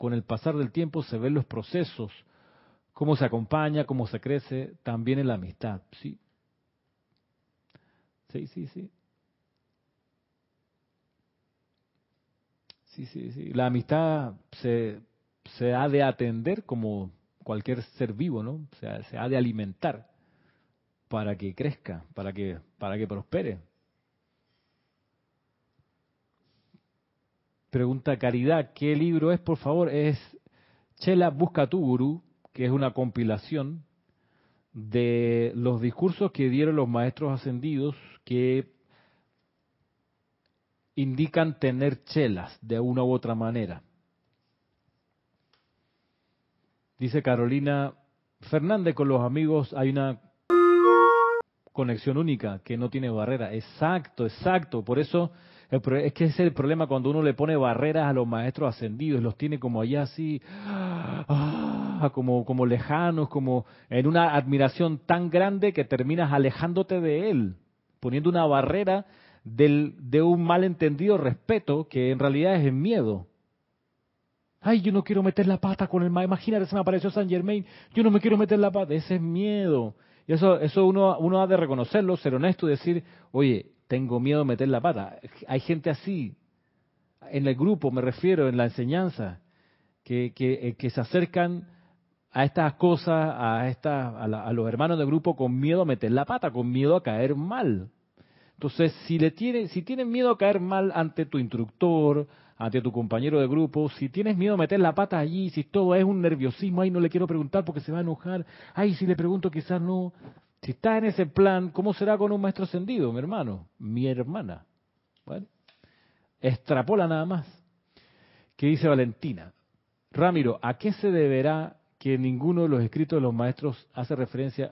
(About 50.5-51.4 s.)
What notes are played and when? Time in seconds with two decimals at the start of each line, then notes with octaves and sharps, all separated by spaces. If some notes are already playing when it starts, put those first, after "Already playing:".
Already playing: F4 D#6
50.83 A#4 C#6